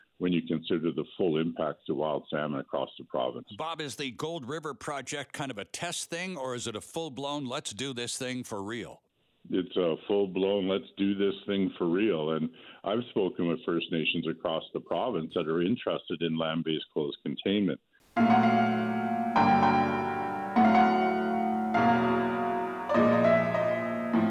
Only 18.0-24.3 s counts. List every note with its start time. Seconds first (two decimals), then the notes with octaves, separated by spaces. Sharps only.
18.16 A#2 F#3 A3 F5
18.30 F#5
18.43 F5
19.36 G2 D3 F#3 A#3 G5
19.63 G5
20.56 A2 F#3 A3 F#5
20.64 F5
20.75 F#5
21.74 E2 B2 F#3 A#3 F5
22.89 D5
22.94 A#2 F3 G#3 D#5
23.13 D#5
23.24 E5
23.54 D#5
24.13 A2 F3